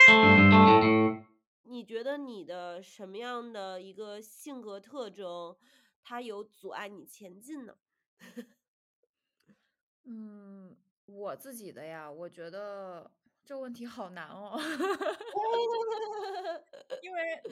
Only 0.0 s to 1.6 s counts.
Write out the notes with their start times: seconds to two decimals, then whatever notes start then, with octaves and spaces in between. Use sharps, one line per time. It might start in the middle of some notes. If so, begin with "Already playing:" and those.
Already playing: C5
0.08 A3
0.23 G2
0.38 G2
0.52 A3
0.68 A2
0.82 A2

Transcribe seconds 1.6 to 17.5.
你觉得你的什么样的一个性格特征，它有阻碍你前进呢？嗯，我自己的呀，我觉得这问题好难哦，因为